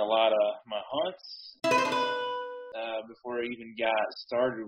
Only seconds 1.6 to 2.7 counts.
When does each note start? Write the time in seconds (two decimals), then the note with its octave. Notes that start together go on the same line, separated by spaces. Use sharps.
1.64 E4
1.71 B4
1.78 C5
1.85 D4
1.92 B4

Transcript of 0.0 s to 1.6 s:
a lot of my hunts